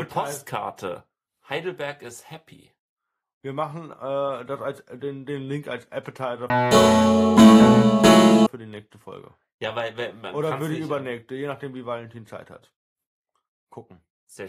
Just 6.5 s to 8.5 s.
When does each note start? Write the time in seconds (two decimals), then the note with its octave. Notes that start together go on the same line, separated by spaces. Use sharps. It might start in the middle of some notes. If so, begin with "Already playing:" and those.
Already playing: B2
6.71 F#2 F#3 A3 C#4
7.37 C#2 A2 C#3 A3 E4
7.60 B2
8.04 C#2 C#3 E3 F#3 A3 C#4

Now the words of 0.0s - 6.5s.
Postkarte. Heidelberg ist happy. Wir machen äh, das als den, den Link als Appetizer